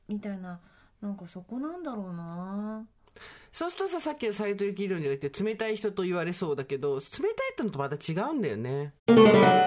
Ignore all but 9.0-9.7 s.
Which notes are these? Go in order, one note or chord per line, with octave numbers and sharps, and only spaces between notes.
A#3
A3
G#3
G3
F#3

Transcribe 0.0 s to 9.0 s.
みたいな、なんかそこなんだろうなそうするとさ、さっきの斎藤幸理論じゃなくて、冷たい人と言われそうだけど、冷たいってのとまた違うんだよね。